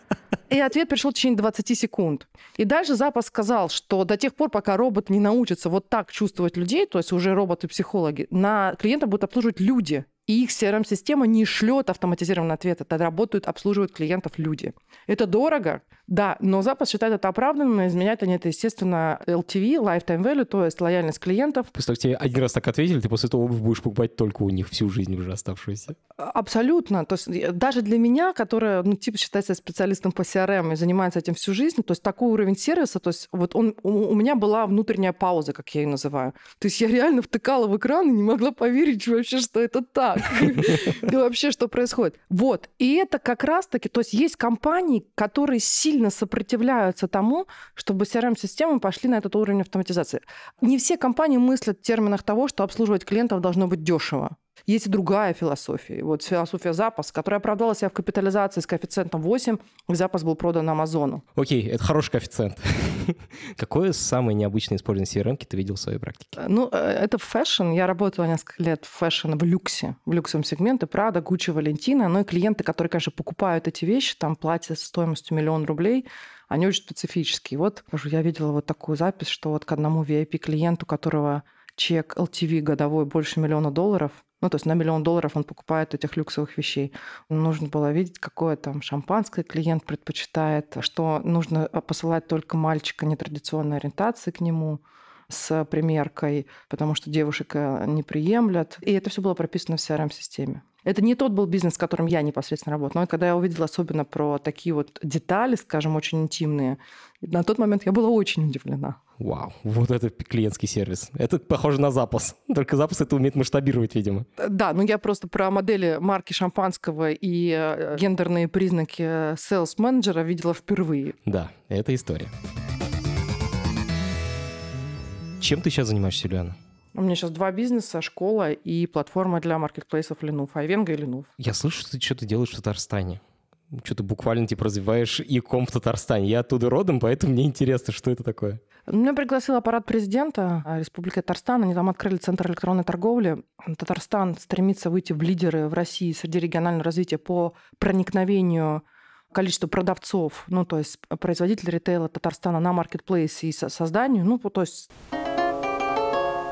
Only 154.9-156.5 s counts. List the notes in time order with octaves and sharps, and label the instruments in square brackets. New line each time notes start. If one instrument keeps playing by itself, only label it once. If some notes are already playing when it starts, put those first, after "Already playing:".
[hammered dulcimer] C#3 [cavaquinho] D#4
[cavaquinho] E4
[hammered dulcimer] E3 [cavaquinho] F4
[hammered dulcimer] E3 [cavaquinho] G4
[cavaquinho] G4
[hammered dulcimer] C#3
[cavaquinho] A4
[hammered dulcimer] F3 [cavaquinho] C#5